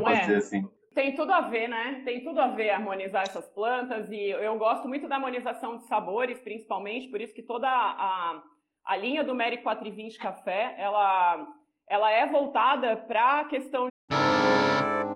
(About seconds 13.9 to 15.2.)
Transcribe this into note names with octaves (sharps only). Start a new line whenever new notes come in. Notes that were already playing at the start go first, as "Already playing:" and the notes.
G#2 C#3 C4 D4 E4 A4 A#4 D5